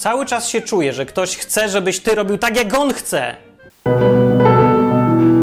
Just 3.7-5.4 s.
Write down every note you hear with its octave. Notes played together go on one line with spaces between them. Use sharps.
B2 B4
G3 B4
B2
B2
B4
B2 A4
B2
G3
B2
E3
E3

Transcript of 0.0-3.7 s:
Cały czas się czuje, że ktoś chce, żebyś ty robił tak, jak on chce.